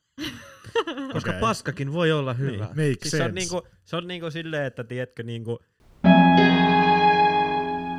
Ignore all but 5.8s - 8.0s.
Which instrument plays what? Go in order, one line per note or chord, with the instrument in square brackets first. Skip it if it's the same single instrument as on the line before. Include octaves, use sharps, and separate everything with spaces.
[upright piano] F2 E5 [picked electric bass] F#3 [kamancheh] G#5
[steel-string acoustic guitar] D#3 G#4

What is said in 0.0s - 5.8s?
Koska Okei. paskakin voi olla hyvä. Make Siis sense. se on, niinku, se on niinku silleen, että tiedätkö, niinku,